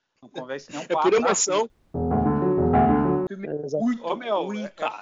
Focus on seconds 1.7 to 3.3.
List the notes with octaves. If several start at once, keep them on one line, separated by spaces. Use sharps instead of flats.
E1
D2
D3
F#3
E1
D2
D3
F#3